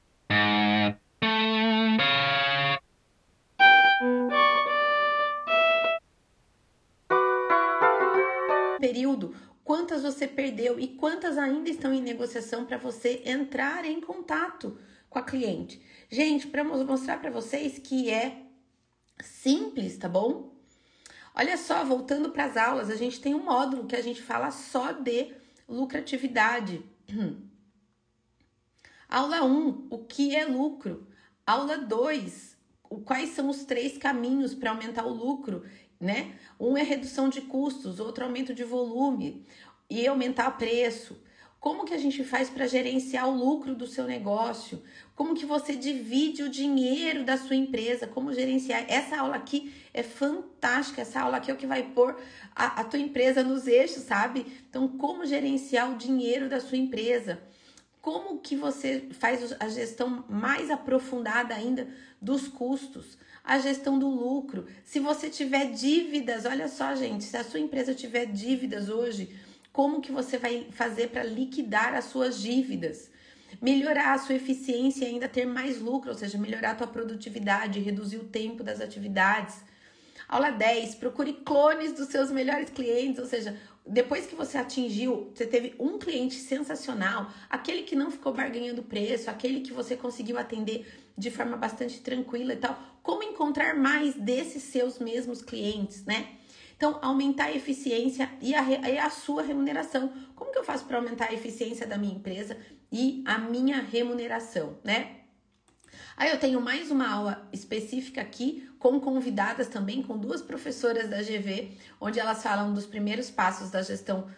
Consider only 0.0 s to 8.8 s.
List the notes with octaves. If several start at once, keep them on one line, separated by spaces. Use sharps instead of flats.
G#2
A3
C#5 F5
G5
B3
D5 C#6
D5
E5
F#4 B4 F#5 D6
E4 F#5 C#6
G4 A4 B4 F5
F#4 F#5 C6 E6
F#4 C5
D5 D#5 A5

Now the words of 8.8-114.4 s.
período, quantas você perdeu e quantas ainda estão em negociação para você entrar em contato com a cliente. Gente, para mostrar para vocês que é simples, tá bom? Olha só, voltando para as aulas, a gente tem um módulo que a gente fala só de lucratividade. Aula 1, o que é lucro? Aula 2, quais são os três caminhos para aumentar o lucro, né? Um é redução de custos, outro aumento de volume e aumentar preço. Como que a gente faz para gerenciar o lucro do seu negócio? Como que você divide o dinheiro da sua empresa? Como gerenciar? Essa aula aqui é fantástica. Essa aula aqui é o que vai pôr a, a tua empresa nos eixos, sabe? Então, como gerenciar o dinheiro da sua empresa? Como que você faz a gestão mais aprofundada ainda dos custos? A gestão do lucro. Se você tiver dívidas, olha só, gente, se a sua empresa tiver dívidas hoje, como que você vai fazer para liquidar as suas dívidas? Melhorar a sua eficiência e ainda ter mais lucro, ou seja, melhorar a tua produtividade, reduzir o tempo das atividades. Aula 10, procure clones dos seus melhores clientes, ou seja, depois que você atingiu, você teve um cliente sensacional, aquele que não ficou barganhando preço, aquele que você conseguiu atender de forma bastante tranquila e tal, como encontrar mais desses seus mesmos clientes, né? Então, aumentar a eficiência e a, e a sua remuneração. Como que eu faço para aumentar a eficiência da minha empresa e a minha remuneração, né? Aí eu tenho mais uma aula específica aqui com convidadas também, com duas professoras da GV, onde elas falam dos primeiros passos da gestão